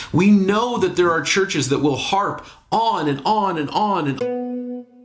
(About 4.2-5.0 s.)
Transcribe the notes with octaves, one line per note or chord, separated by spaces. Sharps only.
B3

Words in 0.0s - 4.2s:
We know that there are churches that will harp on and on and on and